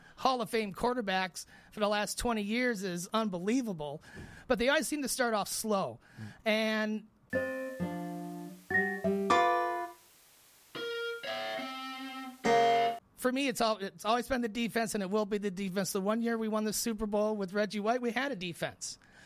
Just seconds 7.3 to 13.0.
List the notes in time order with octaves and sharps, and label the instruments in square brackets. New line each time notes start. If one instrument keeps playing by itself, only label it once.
[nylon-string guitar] C4 D#5 [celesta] C5 A6
[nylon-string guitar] F3 D4
[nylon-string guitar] G3 F#4 [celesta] A6 A#6
[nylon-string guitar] G3 [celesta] E5
[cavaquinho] F4 B4 D6 [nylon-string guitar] A4
[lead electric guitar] A#4
C#5 E5
C4
[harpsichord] C#3 A#3 [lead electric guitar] G4 F5